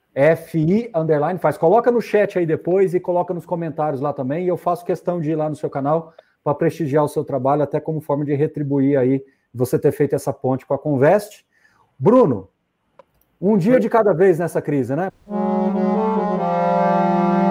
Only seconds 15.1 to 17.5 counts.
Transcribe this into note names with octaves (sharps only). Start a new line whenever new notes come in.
F#3 G#3
G3
F#3 G#3
G3 A3
F#3 G#3
F#3
F3 G3